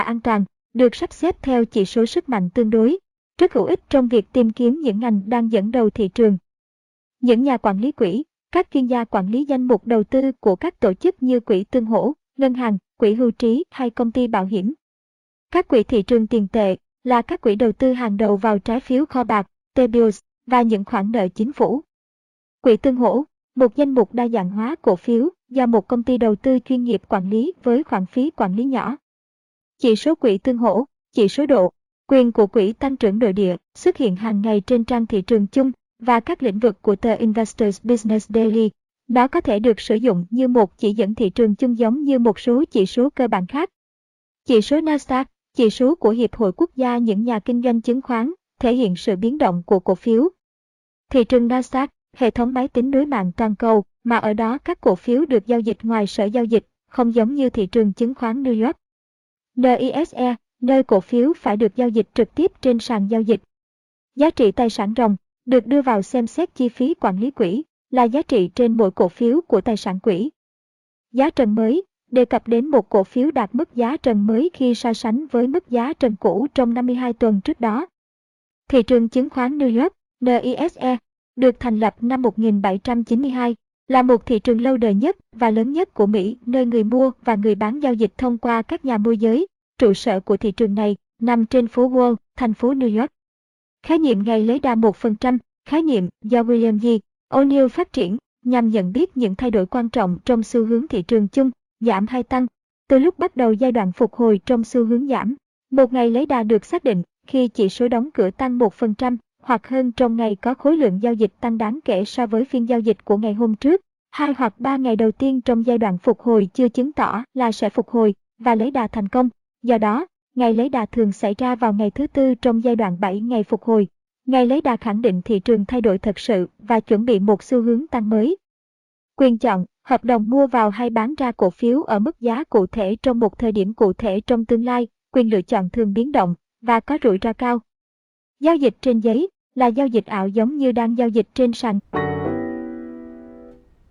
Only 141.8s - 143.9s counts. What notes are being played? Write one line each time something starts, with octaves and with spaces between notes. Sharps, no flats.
F#2 D3 F#5 C#6 A#6 B6
B3 C#4 E4 G4 B4